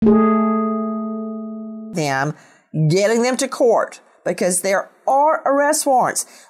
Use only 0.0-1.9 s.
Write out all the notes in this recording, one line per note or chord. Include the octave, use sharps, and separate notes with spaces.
A3 G#4